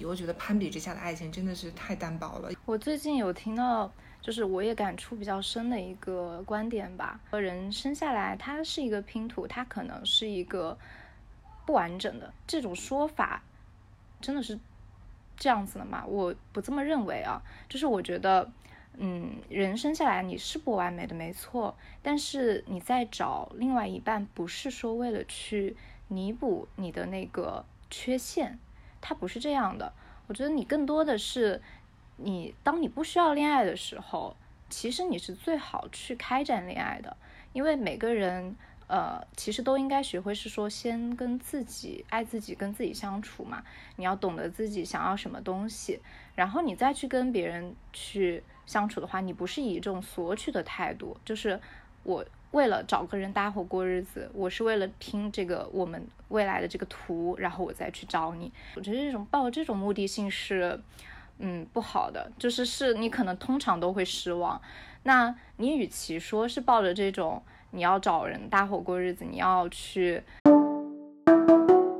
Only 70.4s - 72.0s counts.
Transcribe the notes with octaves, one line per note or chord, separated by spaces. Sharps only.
D4
E4
E4
F#4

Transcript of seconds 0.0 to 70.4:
我觉得攀比之下的爱情真的是太单薄了。我最近有听到，就是我也感触比较深的一个观点吧。人生下来，它是一个拼图，它可能是一个不完整的。这种说法真的是这样子的吗？我不这么认为啊。就是我觉得，嗯，人生下来你是不完美的，没错。但是你在找另外一半，不是说为了去弥补你的那个缺陷，它不是这样的。我觉得你更多的是，你当你不需要恋爱的时候，其实你是最好去开展恋爱的，因为每个人，呃，其实都应该学会是说先跟自己爱自己，跟自己相处嘛。你要懂得自己想要什么东西，然后你再去跟别人去相处的话，你不是以一种索取的态度，就是我为了找个人搭伙过日子，我是为了拼这个我们未来的这个图，然后我再去找你。我觉得这种抱这种目的性是，嗯，不好的，就是是你可能通常都会失望。那你与其说是抱着这种你要找人搭伙过日子，你要去